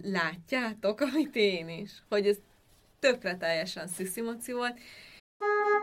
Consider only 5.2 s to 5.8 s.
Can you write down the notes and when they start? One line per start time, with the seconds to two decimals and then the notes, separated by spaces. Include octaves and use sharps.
5.41 G#4
5.63 G#4